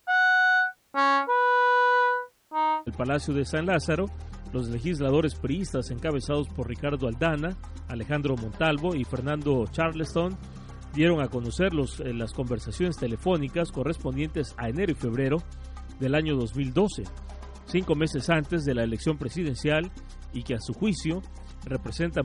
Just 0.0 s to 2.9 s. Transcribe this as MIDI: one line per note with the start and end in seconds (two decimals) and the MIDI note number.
0.08 0.64 78
0.96 1.20 61
1.29 2.21 71
2.54 2.75 63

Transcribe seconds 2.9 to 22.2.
el Palacio de San Lázaro, los legisladores priistas encabezados por Ricardo Aldana, Alejandro Montalvo y Fernando Charleston dieron a conocer eh, las conversaciones telefónicas correspondientes a enero y febrero del año 2012, cinco meses antes de la elección presidencial y que a su juicio representan